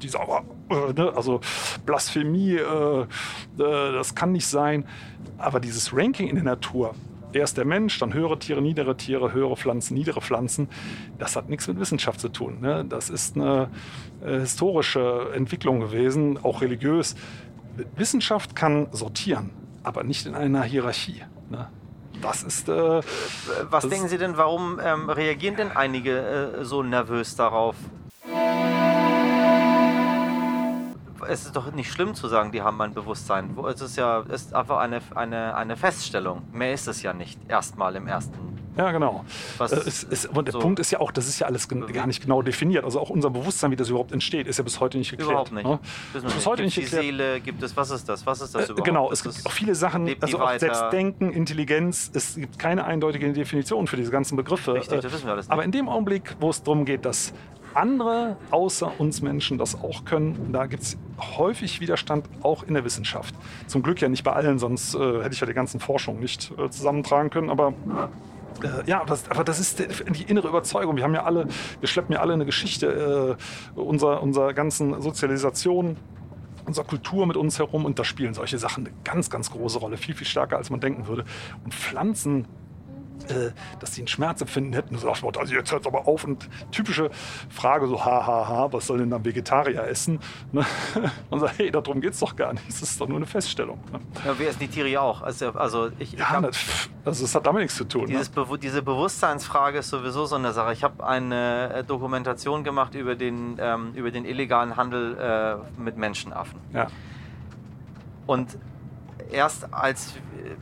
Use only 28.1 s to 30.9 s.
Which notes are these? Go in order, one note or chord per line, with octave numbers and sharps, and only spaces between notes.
F3 B3 D4 E4